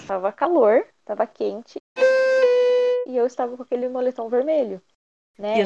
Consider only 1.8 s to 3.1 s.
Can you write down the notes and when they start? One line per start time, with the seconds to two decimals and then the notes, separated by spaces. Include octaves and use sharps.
1.98 C5
2.42 B4